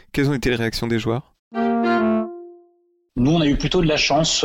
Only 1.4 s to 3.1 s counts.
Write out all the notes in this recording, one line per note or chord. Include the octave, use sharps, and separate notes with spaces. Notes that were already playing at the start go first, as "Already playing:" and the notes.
A#3 G4
F4
A3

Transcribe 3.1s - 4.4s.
Nous, on a eu plutôt de la chance.